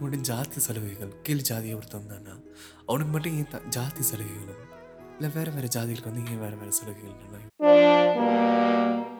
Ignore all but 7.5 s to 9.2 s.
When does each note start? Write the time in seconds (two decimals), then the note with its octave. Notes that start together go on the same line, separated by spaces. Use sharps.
7.62 F3 D4
8.15 B2 G3 A#3